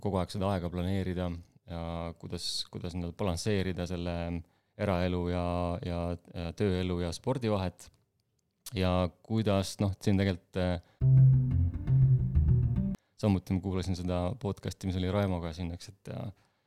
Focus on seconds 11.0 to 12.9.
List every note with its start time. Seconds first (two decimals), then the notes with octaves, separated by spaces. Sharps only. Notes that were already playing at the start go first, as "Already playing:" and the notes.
11.01 C3
11.17 E3
11.33 B3
11.51 F2
11.74 D4
11.87 C3
12.02 B2
12.19 F#3
12.35 D#2
12.48 B2
12.63 A#2
12.76 G3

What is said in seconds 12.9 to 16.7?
samuti ma kuulasin seda podcast'i, mis oli Raimoga siin, eks, et äh,